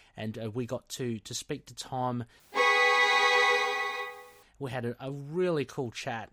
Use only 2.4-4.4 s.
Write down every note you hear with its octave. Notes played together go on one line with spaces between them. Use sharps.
G#4 B4 G5 C#6 D#6 B6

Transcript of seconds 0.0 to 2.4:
and uh, we got to to speak to Tom.